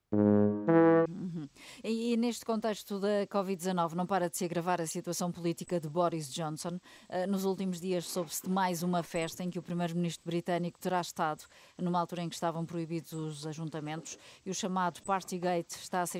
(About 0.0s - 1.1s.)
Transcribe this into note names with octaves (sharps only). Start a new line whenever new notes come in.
G#2
E3